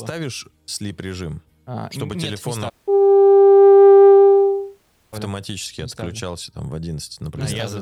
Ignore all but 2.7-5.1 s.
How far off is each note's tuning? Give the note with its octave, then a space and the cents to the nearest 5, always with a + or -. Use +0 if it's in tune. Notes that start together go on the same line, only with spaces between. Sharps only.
G4 +15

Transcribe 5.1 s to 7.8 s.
автоматически Не ставлю. отключался там в 11, А например. я ставлю.